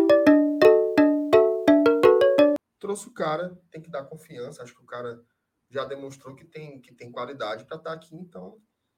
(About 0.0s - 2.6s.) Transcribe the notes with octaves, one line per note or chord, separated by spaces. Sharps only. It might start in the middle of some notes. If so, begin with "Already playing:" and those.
Already playing: E4 G4
D5
D4 D#5
F#4 A4 D#5
D4 D#5
F#4 A4 E5
D4 E5
A#4
F#4 A4 B4
C#5
D4 D5